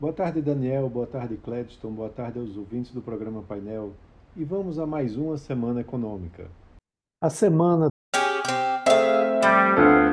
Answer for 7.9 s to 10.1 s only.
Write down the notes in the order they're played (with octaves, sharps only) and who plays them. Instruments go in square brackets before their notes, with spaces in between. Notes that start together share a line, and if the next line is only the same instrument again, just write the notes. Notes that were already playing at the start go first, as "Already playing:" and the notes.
[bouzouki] C#4 G4 G#4 [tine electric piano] F6
[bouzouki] C4 G4
[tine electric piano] A3 C4 [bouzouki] G#4 F5 [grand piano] E5
[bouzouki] F3 [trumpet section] G3
[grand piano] D2 F4 A4 [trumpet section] B3 F5 F#5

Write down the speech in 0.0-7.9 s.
Boa tarde, Daniel. Boa tarde, Cledston. Boa tarde aos ouvintes do programa Painel. E vamos a mais uma semana econômica. A semana